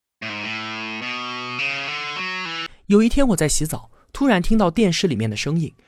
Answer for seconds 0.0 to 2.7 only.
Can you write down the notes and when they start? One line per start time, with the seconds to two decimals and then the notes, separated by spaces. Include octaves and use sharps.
0.22 A2
0.29 G#2
0.44 A2
1.02 B2
1.59 C#3
1.88 D3
2.16 F#3
2.45 E3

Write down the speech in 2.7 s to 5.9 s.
有一天我在洗澡，突然听到电视里面的声音，